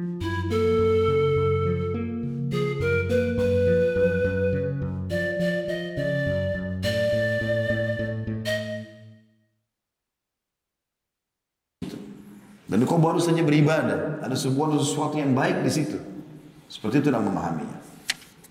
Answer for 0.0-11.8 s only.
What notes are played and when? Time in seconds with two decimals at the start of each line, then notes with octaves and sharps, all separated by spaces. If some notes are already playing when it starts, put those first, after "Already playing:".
Already playing: F3
0.21 F#2 E4
0.50 A#3 A4
0.79 F#2
1.08 C#3
1.36 F#2
1.65 F3
1.94 A#3
2.23 C#3
2.52 F3 G#4
2.80 F#2 A#4
3.09 A#3 B4
3.38 F#2 B4
3.67 F3
3.96 F#2
4.24 F#2
4.53 C#3
4.82 F#2
5.10 F3 D5
5.39 F3 D5
5.68 F3 D#5
5.96 C#3 D5
6.26 F#2
6.55 F#2
6.84 A2 D5
7.12 A2
7.41 A2
7.70 A2
7.99 A2
8.27 A2
8.46 D#5